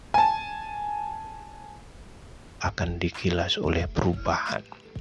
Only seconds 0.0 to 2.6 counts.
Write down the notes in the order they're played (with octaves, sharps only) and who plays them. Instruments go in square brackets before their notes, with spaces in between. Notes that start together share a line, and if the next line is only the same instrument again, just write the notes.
[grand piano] G#5 A5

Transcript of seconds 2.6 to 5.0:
akan dikilas oleh perubahan.